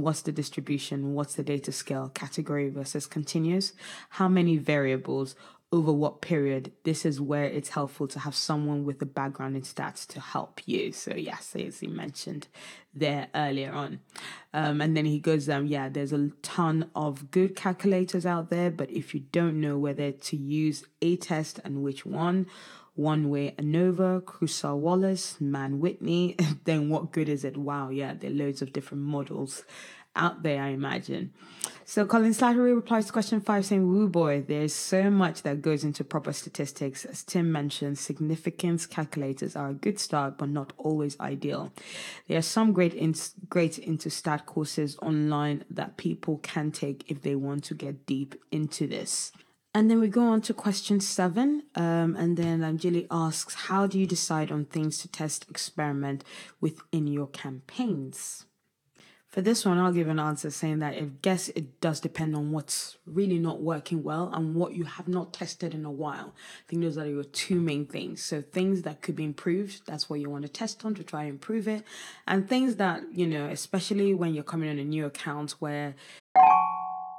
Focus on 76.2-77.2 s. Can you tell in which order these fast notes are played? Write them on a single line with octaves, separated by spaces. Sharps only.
F#5 C6 A5 G#5 C#6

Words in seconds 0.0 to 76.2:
What's the distribution? What's the data scale? Category versus continuous? How many variables? Over what period, this is where it's helpful to have someone with a background in stats to help you. So, yes, as he mentioned there earlier on. Um, and then he goes, um, yeah, there's a ton of good calculators out there, but if you don't know whether to use a test and which one, one way ANOVA, Kruskal-Wallis, Mann Whitney, then what good is it? Wow, yeah, there are loads of different models out there, I imagine. So Colin Slattery replies to question five saying, Woo boy, there's so much that goes into proper statistics. As Tim mentioned, significance calculators are a good start, but not always ideal. There are some great, in- great into stat courses online that people can take if they want to get deep into this. And then we go on to question seven. Um, and then um, Julie asks, How do you decide on things to test experiment within your campaigns? For this one, I'll give an answer saying that I guess it does depend on what's really not working well and what you have not tested in a while. I think those are your two main things. So things that could be improved, that's what you want to test on to try and improve it. And things that, you know, especially when you're coming on a new account where,